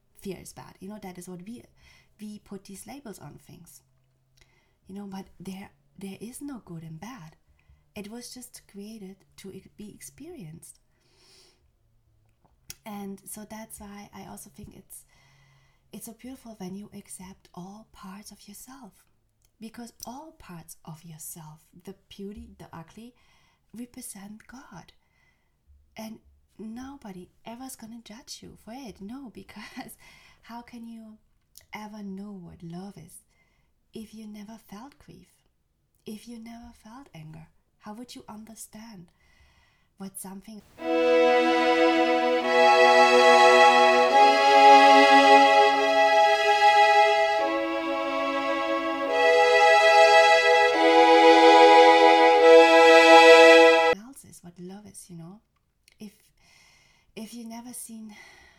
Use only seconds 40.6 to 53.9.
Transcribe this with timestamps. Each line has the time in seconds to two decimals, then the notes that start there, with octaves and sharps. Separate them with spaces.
40.81 B3 E4 B4 F#5
42.46 B3 F#4 E5 G#5
44.12 C#4 G#4 E5 G#5
45.78 G#4 E5 G#5
47.43 C#4 E4 C#5
49.10 G#4 B4 E5 G#5
50.76 E4 G#4 B4 F#5
52.42 E4 B4 E5 G#5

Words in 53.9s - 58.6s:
else is, what love is, you know? If if you never seen